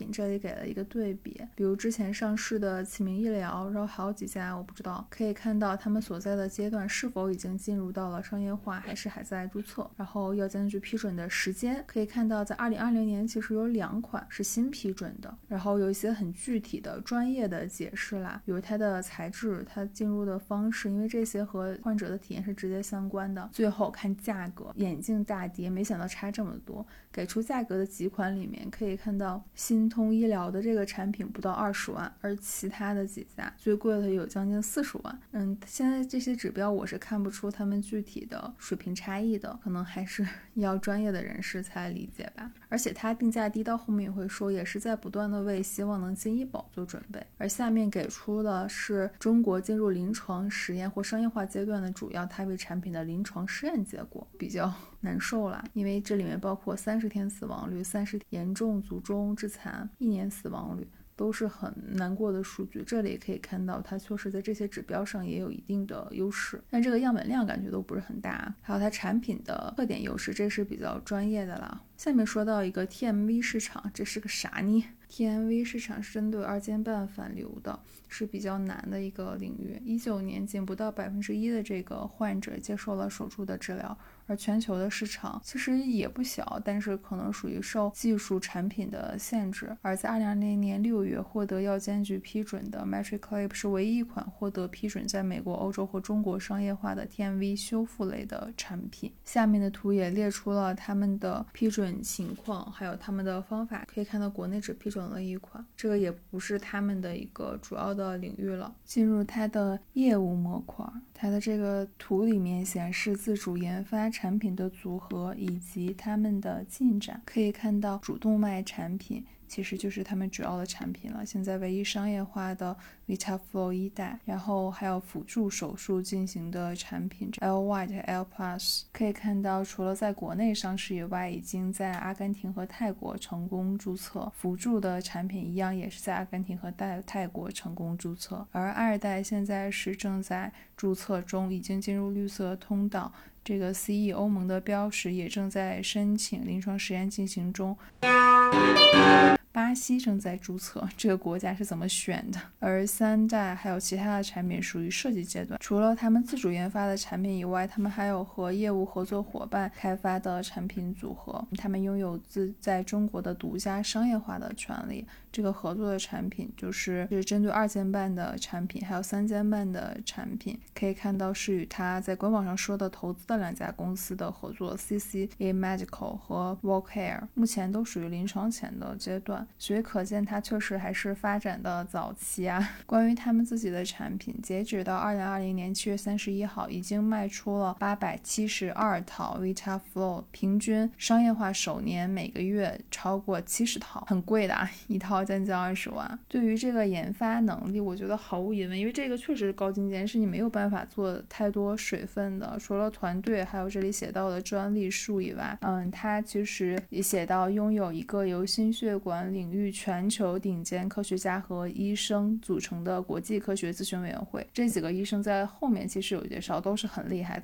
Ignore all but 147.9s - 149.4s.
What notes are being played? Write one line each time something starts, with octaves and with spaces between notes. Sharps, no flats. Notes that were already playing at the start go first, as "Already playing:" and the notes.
B3
G2 B2
D5
F#2 A2 C#3